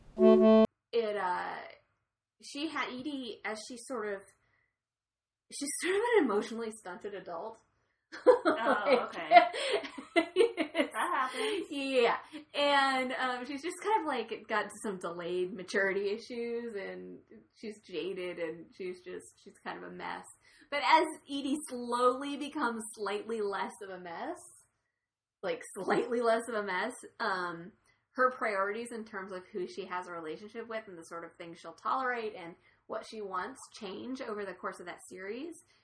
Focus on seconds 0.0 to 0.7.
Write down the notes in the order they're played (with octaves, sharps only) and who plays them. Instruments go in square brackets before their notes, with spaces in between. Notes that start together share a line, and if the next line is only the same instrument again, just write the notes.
[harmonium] A3 [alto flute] F#4
[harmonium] A3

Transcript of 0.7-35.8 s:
it uh, she had Edie as she sort of she's sort of an emotionally stunted adult. Oh, okay. That happens. yeah, and um, she's just kind of like got some delayed maturity issues, and she's jaded, and she's just she's kind of a mess. But as Edie slowly becomes slightly less of a mess, like slightly less of a mess, um, her priorities in terms of who she has a relationship with and the sort of things she'll tolerate and what she wants change over the course of that series.